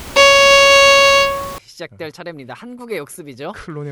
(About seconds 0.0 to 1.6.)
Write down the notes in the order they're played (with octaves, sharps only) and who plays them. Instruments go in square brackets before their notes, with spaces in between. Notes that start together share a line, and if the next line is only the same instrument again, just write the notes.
[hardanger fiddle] C#5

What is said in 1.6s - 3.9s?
시작될 차례입니다. 한국의 역습이죠. 클론의